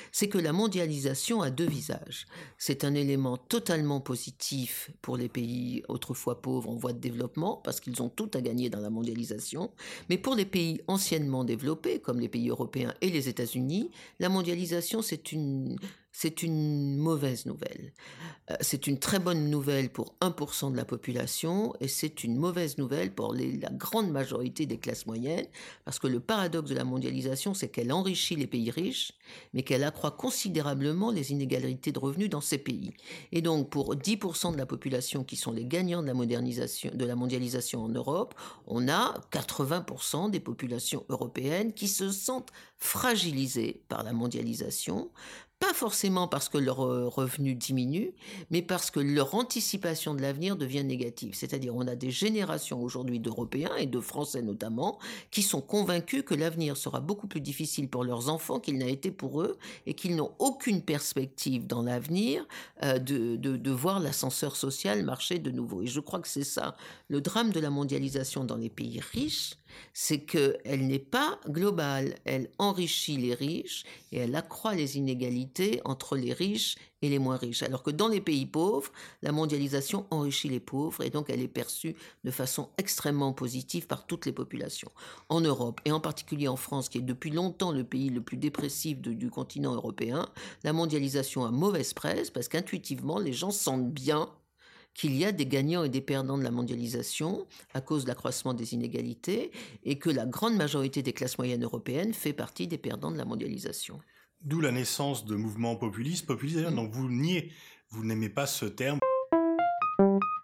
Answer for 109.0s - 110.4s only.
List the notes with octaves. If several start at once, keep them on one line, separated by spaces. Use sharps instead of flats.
C5
E4
F5
D#6
G3
D#6